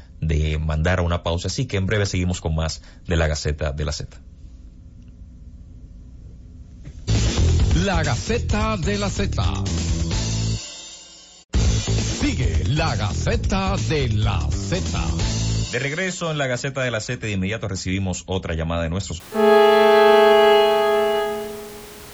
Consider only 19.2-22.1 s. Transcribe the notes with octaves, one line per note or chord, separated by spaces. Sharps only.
A3 G#4